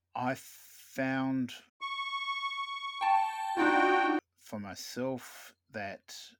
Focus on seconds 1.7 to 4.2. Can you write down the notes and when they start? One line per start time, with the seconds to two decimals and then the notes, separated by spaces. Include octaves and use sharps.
1.81 C#6
3.01 G5 A5
3.57 D4 D#4 F4 F#4 G5